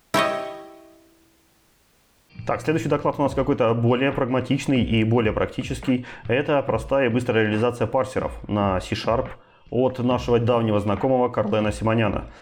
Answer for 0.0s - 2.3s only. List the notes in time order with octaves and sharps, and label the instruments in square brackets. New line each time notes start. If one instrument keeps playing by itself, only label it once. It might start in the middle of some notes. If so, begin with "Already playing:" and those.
[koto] E4 G4 C#5 D#5